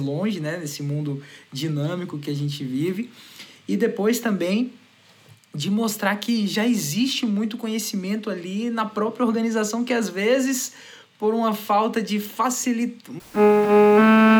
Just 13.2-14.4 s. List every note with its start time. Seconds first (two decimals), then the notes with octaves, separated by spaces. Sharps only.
13.36 G#3
13.66 G#3
13.97 A3